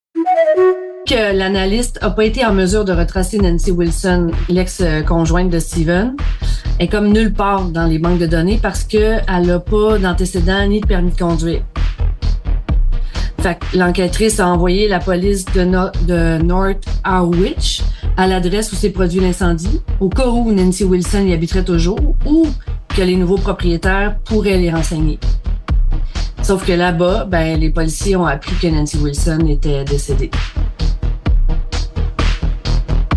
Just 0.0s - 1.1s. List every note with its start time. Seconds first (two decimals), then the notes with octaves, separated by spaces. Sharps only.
0.16 E4
0.26 F#5
0.36 E5
0.46 D#5
0.56 F#4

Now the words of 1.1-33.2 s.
que l'analyste n'a pas été en mesure de retracer Nancy Wilson, l'ex-conjointe de Steven, est comme nulle part dans les banques de données parce qu'elle n'a pas d'antécédent ni de permis de conduire. Fait l'enquêtrice a envoyé la police de, de North Harwich à l'adresse où s'est produit l'incendie, au cas où Nancy Wilson y habiterait toujours ou que les nouveaux propriétaires pourraient les renseigner. Sauf que là-bas, ben, les policiers ont appris que Nancy Wilson était décédée.